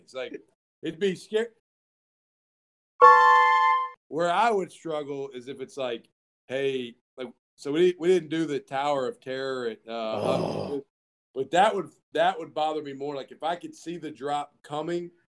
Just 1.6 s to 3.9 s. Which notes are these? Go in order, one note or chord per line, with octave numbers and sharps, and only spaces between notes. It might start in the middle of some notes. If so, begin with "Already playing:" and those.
B4 A5 C6 C#6